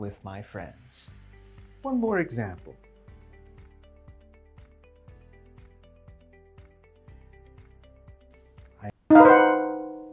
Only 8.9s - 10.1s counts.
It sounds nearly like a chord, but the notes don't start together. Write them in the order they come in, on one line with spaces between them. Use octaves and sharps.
D#4 F5 B4 C5 F#5